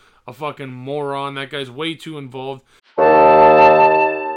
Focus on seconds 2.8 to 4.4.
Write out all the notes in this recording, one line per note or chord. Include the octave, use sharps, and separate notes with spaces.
D#2 A5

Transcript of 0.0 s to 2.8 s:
a fucking moron. That guy's way too involved.